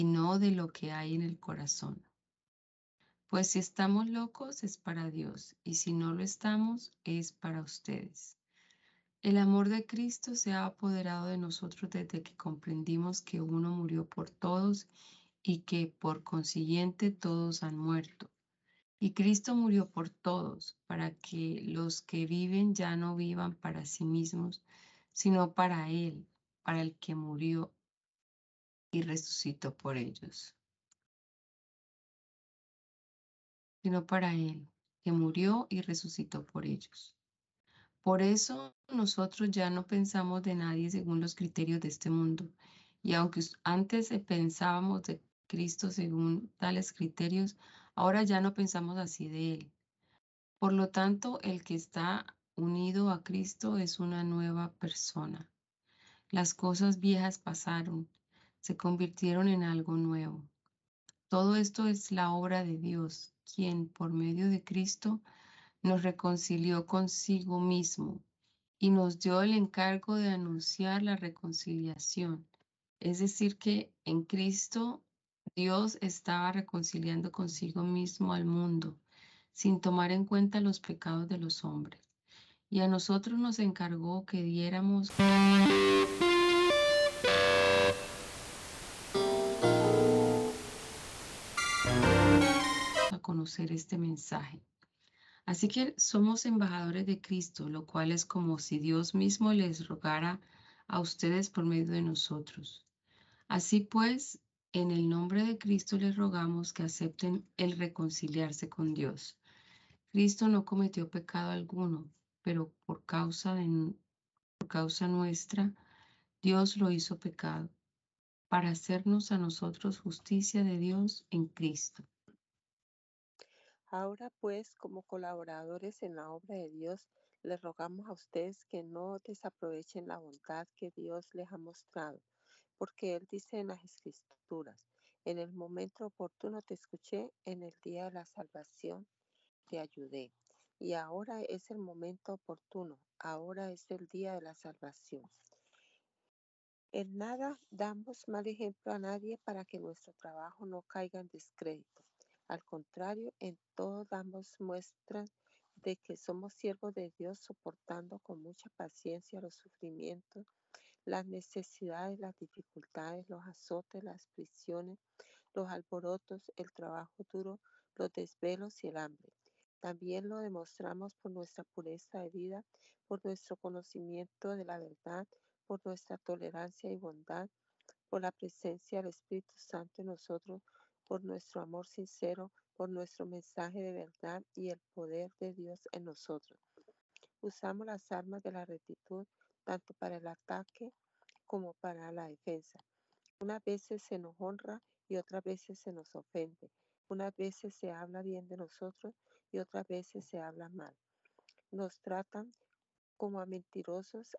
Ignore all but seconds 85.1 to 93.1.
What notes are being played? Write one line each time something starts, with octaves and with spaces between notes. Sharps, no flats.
G3
D4 G4
F4
D5
B4 D5
G3 A#3 C4 E4
A#1 D#3 F4
B3 G#4 A4
F3
D6 F6 B6 C7
G1 B2 G#6
C2 G2 F3 D4 A#4 C5
C#4 G5 C#6 C#7
C6 A#6
C5 D#5 E5 B5